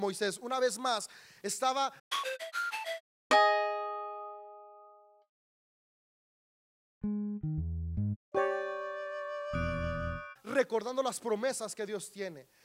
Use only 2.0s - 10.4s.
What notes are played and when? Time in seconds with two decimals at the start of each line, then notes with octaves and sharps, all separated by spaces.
2.12 C#6
2.25 C5
2.40 E5
2.53 F6
2.72 A5
2.85 E5
3.31 G#4 D#5
7.04 G#3
7.43 D#3
7.58 E2
7.97 G#2
8.35 G4 C#5 D5 C#6 G6 A6
9.53 D#1 E2 D#6 F#6 D7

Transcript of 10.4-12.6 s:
recordando las promesas que Dios tiene.